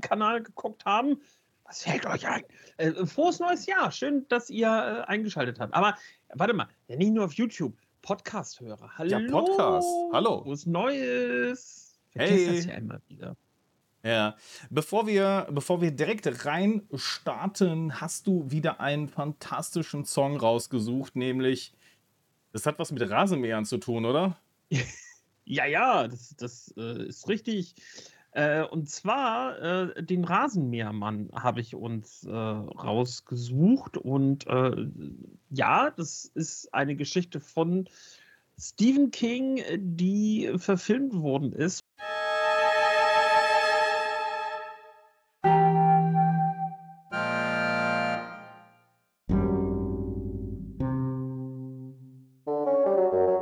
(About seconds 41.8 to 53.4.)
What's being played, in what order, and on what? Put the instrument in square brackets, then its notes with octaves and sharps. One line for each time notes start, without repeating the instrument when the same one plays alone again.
[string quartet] A4 D#5 G#5 A5
[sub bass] E3 [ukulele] G4 A#5 [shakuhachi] G5
[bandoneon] A#2 F3 G#3 F4 G5 F6
[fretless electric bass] G#1 F#2 G3
C3
[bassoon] D3
C#4
G3
F#3
F#2
F#3